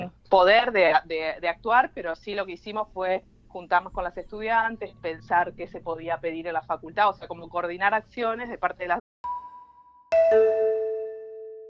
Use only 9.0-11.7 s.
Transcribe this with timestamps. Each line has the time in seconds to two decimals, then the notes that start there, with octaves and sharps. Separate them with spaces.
9.24 B5
10.12 E5
10.32 A4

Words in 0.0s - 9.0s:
poder de, actuar, pero sí lo que hicimos fue juntarnos con las estudiantes, pensar qué se podía pedir en la facultad, o sea, como coordinar acciones de parte de las